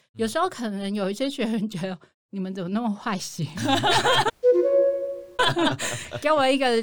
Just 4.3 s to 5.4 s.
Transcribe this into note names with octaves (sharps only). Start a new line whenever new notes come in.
B4
F4
C#5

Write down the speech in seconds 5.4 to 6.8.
给我一个